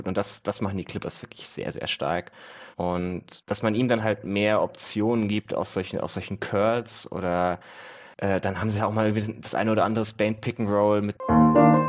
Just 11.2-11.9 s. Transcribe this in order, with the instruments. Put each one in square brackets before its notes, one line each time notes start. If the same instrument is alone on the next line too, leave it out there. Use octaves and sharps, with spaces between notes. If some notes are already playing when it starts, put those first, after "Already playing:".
Already playing: [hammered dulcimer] C5
[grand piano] D#2
D#3 A#3 D4
[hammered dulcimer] C5